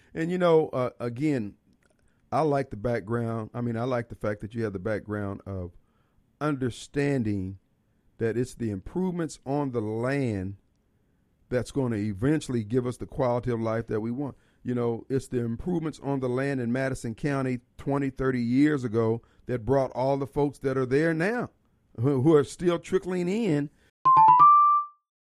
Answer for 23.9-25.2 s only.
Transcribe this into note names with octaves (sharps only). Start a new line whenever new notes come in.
C6
A5
B5
D6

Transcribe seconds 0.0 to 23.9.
And you know, uh, again, I like the background. I mean, I like the fact that you have the background of understanding that it's the improvements on the land that's going to eventually give us the quality of life that we want. You know, it's the improvements on the land in Madison County 20, 30 years ago that brought all the folks that are there now, who, are still trickling in,